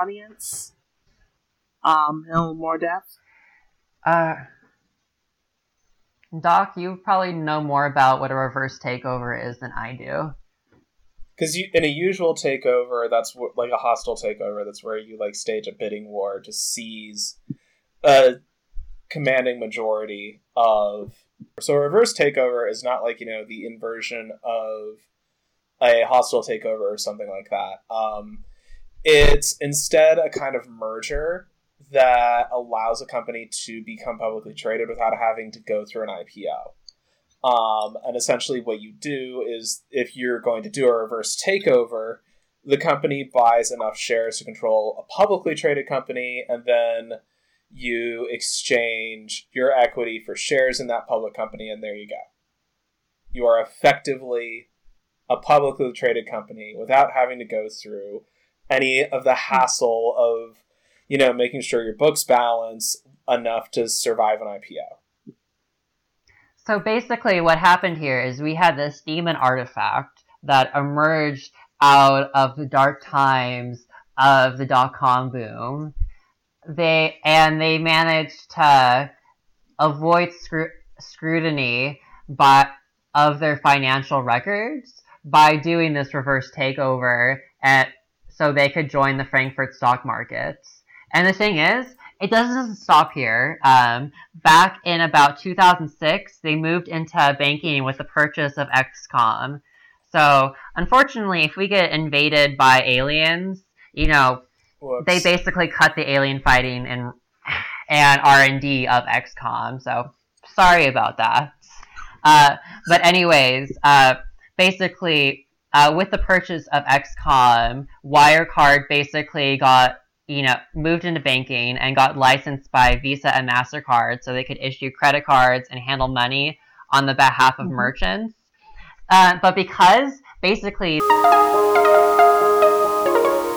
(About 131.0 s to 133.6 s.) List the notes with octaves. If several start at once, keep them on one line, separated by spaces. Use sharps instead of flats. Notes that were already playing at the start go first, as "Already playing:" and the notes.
Already playing: G#4 C#5
D#4 A#5
F5
G#4 G#5
G#3
D#4 F5
D#5
G#3 F5
G#4 F5
G#3
D#4 D#5
G#3
F4 C#5
A#4
C#5
A#4